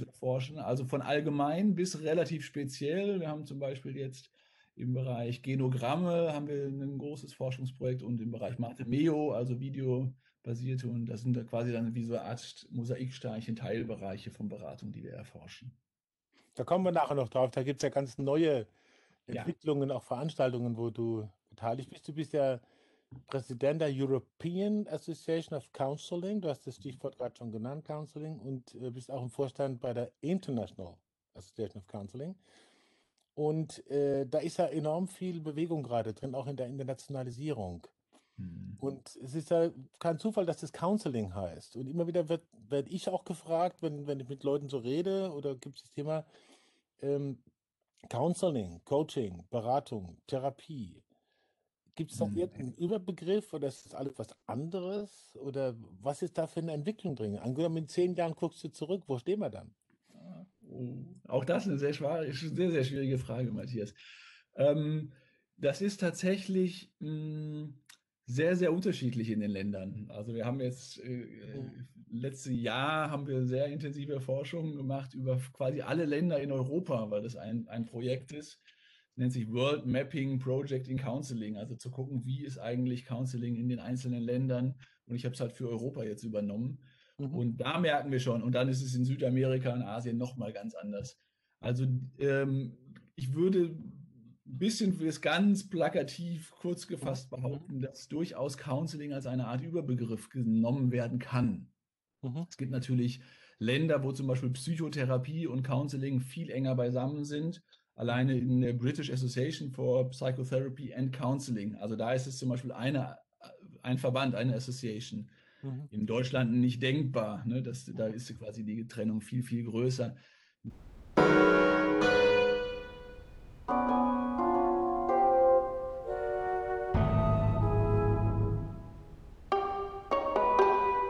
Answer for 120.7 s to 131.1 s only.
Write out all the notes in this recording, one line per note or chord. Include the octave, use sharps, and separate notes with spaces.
F#2 D3 D#3 F#3 G#3 A#4 B4 C#5
G#2 D4 B4
B3 C#4 D5
B3 G#5 D#6
D4 F4
C#4
G4 C5 G5
F#4 A#4 D5
D1 G#1 A3 E5 A5 D#6
E4 G#4 G#5
G4
D#4 C#5
G#3 B4
G4 A5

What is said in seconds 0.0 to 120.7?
zu erforschen. Also von allgemein bis relativ speziell. Wir haben zum Beispiel jetzt im Bereich Genogramme haben wir ein großes Forschungsprojekt und im Bereich Mathemeo, also videobasierte und das sind da quasi dann wie so eine Art Mosaiksteinchen Teilbereiche von Beratung, die wir erforschen. Da kommen wir nachher noch drauf. Da gibt es ja ganz neue Entwicklungen, ja. auch Veranstaltungen, wo du beteiligt bist. Du bist ja Präsident der European Association of Counseling. Du hast das Stichwort gerade schon genannt, Counseling, und äh, bist auch im Vorstand bei der International Association of Counseling. Und äh, da ist ja enorm viel Bewegung gerade drin, auch in der Internationalisierung. Mhm. Und es ist ja kein Zufall, dass das Counseling heißt. Und immer wieder werde werd ich auch gefragt, wenn, wenn ich mit Leuten so rede oder gibt es das Thema ähm, Counseling, Coaching, Beratung, Therapie. Gibt es da mhm. irgendeinen Überbegriff oder ist das alles was anderes? Oder was ist da für eine Entwicklung drin? Angenommen, in zehn Jahren guckst du zurück, wo stehen wir dann? Oh, auch das eine sehr, sehr, sehr schwierige Frage, Matthias. Ähm, das ist tatsächlich mh, hm, sehr, sehr unterschiedlich in den Ländern. Also wir haben jetzt äh, mhm. letztes Jahr haben wir sehr intensive Forschung gemacht über quasi alle Länder in Europa, weil das ein, ein Projekt ist. Das nennt sich World Mapping Project in Counseling, also zu gucken, wie ist eigentlich Counseling in den einzelnen Ländern. Und ich habe es halt für Europa jetzt übernommen. Mhm. Und da merken wir schon, und dann ist es in Südamerika und Asien nochmal ganz anders. Also ähm, ich würde ein bisschen für es ganz plakativ kurz gefasst mhm. behaupten, dass durchaus Counseling als eine Art Überbegriff genommen werden kann. Mhm. Es gibt natürlich Länder, wo zum Beispiel Psychotherapie und Counseling viel enger beisammen sind. Alleine in der British Association for Psychotherapy and Counseling. Also da ist es zum Beispiel eine, ein Verband, eine Association. Mhm. In Deutschland nicht denkbar. Ne? Das, da ist quasi die Trennung viel, viel größer. In